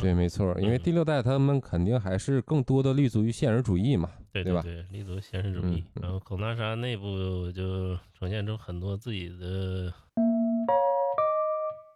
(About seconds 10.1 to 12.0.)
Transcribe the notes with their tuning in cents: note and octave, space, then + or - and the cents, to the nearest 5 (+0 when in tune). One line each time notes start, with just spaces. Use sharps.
A#3 +0 E5 +0
C#5 +0 F5 +25 A#5 +40
D#5 +0 D6 +0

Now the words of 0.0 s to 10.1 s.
对，没错，因为嗯第六代他们肯定还是更多的立足于现实主义嘛。对吧对对，立足现实主义。然后孔大山内部就呈现出很多自己的